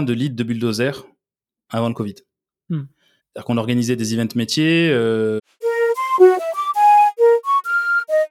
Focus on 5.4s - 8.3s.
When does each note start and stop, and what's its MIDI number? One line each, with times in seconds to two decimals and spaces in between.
5.62 5.90 70
5.96 6.16 84
6.20 6.38 66
6.39 6.51 76
6.54 6.69 86
6.74 7.07 80
7.18 7.35 70
7.46 7.58 85
7.65 8.01 89
8.10 8.22 75